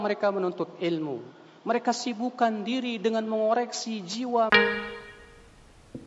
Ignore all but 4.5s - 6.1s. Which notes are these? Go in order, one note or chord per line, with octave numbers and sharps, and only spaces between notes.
G#3 A#4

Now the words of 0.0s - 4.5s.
mereka menuntut ilmu mereka sibukkan diri dengan mengoreksi jiwa